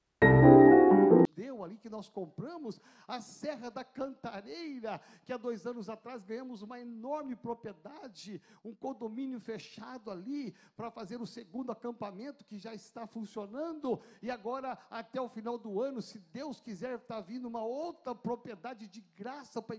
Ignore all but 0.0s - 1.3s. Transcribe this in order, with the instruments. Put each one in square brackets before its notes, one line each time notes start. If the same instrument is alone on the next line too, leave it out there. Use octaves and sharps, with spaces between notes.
[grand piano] C2 A4 A5 A#6
C4 D4 E4 G4 G#4 C5
F#4 F5 G#5
G3 D4
E3 F3 A#3 C4 A4